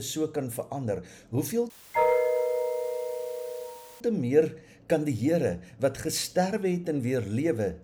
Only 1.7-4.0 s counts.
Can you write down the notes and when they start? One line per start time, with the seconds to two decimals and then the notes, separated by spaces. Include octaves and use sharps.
1.94 A#4 B4 D#5 A#5 C7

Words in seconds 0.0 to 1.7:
so kan verander, hoeveel